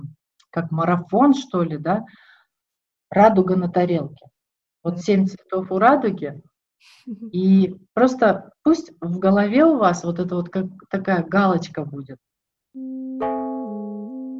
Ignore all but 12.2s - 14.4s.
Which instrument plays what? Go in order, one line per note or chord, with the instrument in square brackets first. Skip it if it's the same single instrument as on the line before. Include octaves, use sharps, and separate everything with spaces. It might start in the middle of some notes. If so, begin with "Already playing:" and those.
[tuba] C4
[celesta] A4 C5 E5 G#5 C#6
[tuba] G#3
C4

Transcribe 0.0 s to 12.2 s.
как марафон, что ли, да, радуга на тарелке. Вот семь цветов у радуги. И просто пусть в голове у вас вот это вот как такая галочка будет.